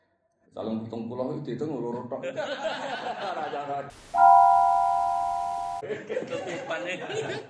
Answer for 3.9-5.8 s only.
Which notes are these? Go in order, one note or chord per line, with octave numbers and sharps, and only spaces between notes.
F5 G5 A#5 B5 F6